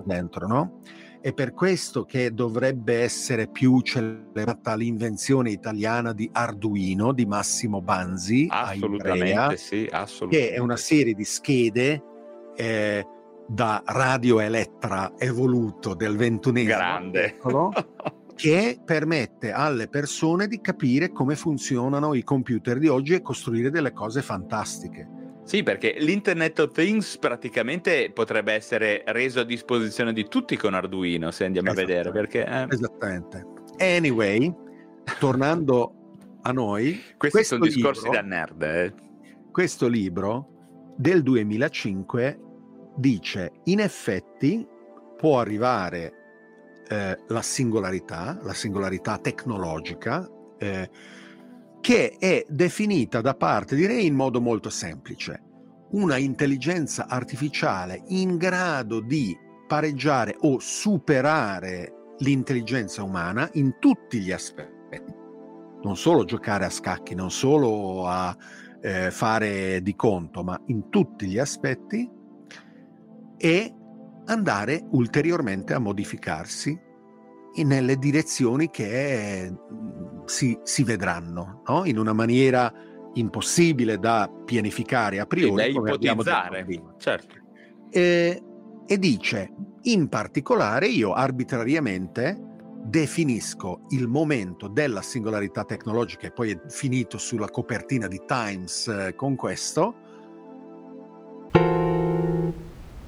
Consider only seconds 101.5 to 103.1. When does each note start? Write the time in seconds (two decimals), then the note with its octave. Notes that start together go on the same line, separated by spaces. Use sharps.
101.55 E3 F4 F#4 A4 A#4 C5